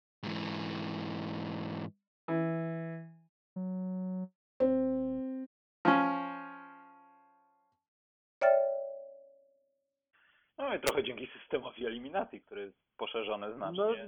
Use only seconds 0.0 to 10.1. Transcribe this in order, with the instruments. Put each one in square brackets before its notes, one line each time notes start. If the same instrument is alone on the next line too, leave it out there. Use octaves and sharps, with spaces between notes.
[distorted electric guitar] G#2 E3
[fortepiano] E3
[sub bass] F#3
[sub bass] D#1 [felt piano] C4
[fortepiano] F3 C#4
[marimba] C#5 D5 E5 G5 F6 A6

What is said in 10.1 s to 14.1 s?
No i trochę dzięki systemowi eliminacji, który jest poszerzony No, znacznie.